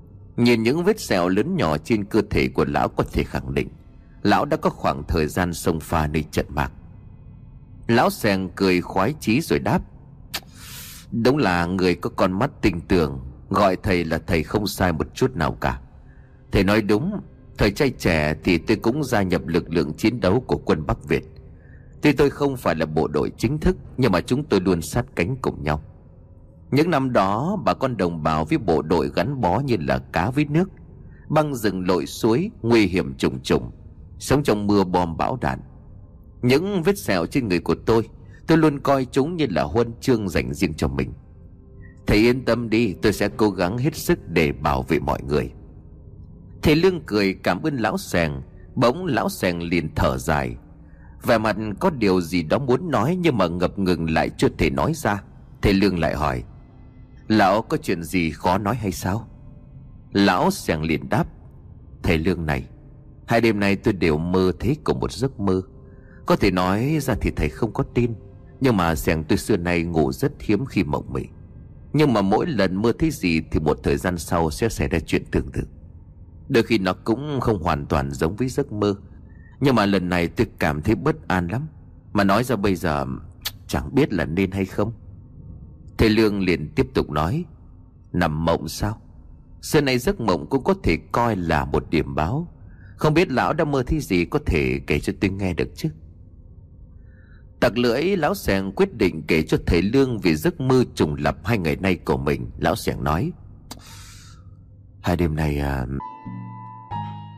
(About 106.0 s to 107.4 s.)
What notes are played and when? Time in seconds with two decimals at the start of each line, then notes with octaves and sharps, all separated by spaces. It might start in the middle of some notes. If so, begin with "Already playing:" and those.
Already playing: A5 B5
106.25 A#2 F#3 A#3 C#4
106.91 G#2 D#3 G#3 G#5 A#5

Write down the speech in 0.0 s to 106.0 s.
Nhìn những vết sẹo lớn nhỏ trên cơ thể của lão có thể khẳng định, Lão đã có khoảng thời gian sông pha nơi trận mạc. Lão sèn cười khoái chí rồi đáp, Đúng là người có con mắt tình tường, Gọi thầy là thầy không sai một chút nào cả. Thầy nói đúng Thời trai trẻ thì tôi cũng gia nhập lực lượng chiến đấu của quân Bắc Việt. Tuy tôi không phải là bộ đội chính thức, Nhưng mà chúng tôi luôn sát cánh cùng nhau. Những năm đó, bà con đồng bào với bộ đội gắn bó như là cá với nước, Băng rừng lội suối, Nguy hiểm trùng trùng, Sống trong mưa bom bão đạn. Những vết sẹo trên người của tôi Tôi luôn coi chúng như là huân chương dành riêng cho mình. Thầy yên tâm đi, Tôi sẽ cố gắng hết sức để bảo vệ mọi người. Thầy Lương cười cảm ơn lão sèng Bỗng lão sèng liền thở dài. Vẻ mặt có điều gì đó muốn nói Nhưng mà ngập ngừng lại chưa thể nói ra. Thầy Lương lại hỏi, Lão có chuyện gì khó nói hay sao? Lão sèng liền đáp, Thầy Lương này, Hai đêm nay tôi đều mơ thấy cùng một giấc mơ. Có thể nói ra thì thầy không có tin, nhưng mà sèn tôi xưa nay ngủ rất hiếm khi mộng mị. Nhưng mà mỗi lần mơ thấy gì Thì một thời gian sau sẽ xảy ra chuyện tương tự. Đôi khi nó cũng không hoàn toàn giống với giấc mơ. Nhưng mà lần này tôi cảm thấy bất an lắm. Mà nói ra bây giờ, Chẳng biết là nên hay không. Thầy Lương liền tiếp tục nói, Nằm mộng sao? Xưa nay giấc mộng cũng có thể coi là một điểm báo. Không biết lão đã mơ thấy gì Có thể kể cho tôi nghe được chứ? Tặc lưỡi lão sẻng quyết định kể cho thầy Lương Về giấc mơ trùng lập hai ngày nay của mình, Lão sẻng nói Hai đêm nay à,